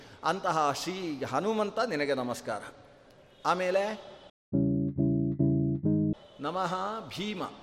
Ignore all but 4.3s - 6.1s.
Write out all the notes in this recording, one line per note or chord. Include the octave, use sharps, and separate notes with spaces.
E2 C#3 G3 C#4 E4
E2 C#3 G3 C#4 E4
E2 C#3 G3 C#4 E4
G2 D#3 G#3 D#4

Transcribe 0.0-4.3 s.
ಅಂತಹ ಶ್ರೀ ಹನುಮಂತ ನಿನಗೆ ನಮಸ್ಕಾರ. ಆಮೇಲೆ